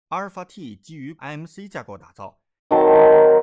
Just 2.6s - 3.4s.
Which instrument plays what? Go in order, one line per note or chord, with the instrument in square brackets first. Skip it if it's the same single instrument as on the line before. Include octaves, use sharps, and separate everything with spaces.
[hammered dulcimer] D#3 F#3 C4 A5 C6